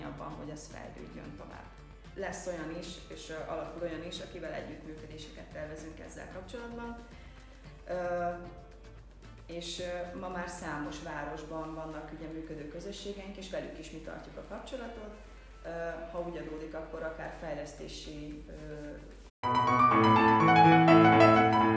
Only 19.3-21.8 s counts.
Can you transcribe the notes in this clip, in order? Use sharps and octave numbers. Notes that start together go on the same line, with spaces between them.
B2 B5
B5
B2 C#6
D6
A2 C#6
B5
A2 A5
B5
E3 C#6
F#5
G#5
E3
F#5
A2 E5
F#5
A2
E5
A2 F#5
B5
A2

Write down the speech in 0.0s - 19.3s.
abban, hogy ez fejlődjön tovább. Lesz olyan is, és alakul olyan is, akivel együttműködéseket tervezünk ezzel kapcsolatban és ma már számos városban vannak ugye működő közösségeink, és velük is mi tartjuk a kapcsolatot. Ha úgy adódik, akkor akár fejlesztési